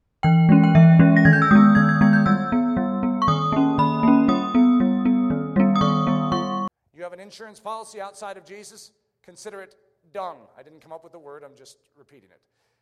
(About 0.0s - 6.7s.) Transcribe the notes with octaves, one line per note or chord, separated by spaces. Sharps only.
E3 G5
G#3 C#4
G5
E3 E5
G#3 C#4
A#6
D#3 G#6
G6
E6
G#3 B3 D#6
D#3 G#6
G#6
G#3 B3 G#6
G6
G3 E6
B3
G3
B3
C#6
D#3 D#6
A#3 C#4
D#3 B5
A#3 C#4
G3 D#6
B3
G3
B3
D#3
G3 B3
D#6
D#3 C#6
G3 B3
G3 C#6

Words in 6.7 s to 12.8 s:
You have an insurance policy outside of Jesus? Consider it dung. I didn't come up with the word, I'm just repeating it.